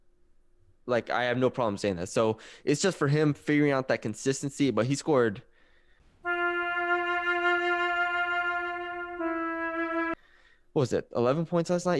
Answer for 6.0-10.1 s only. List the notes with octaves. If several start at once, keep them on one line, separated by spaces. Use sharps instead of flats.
F4
E4